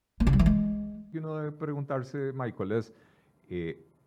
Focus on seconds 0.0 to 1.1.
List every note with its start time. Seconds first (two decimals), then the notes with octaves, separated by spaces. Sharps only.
0.20 A#3
0.27 C#3
0.33 G3
0.39 E3
0.46 G#3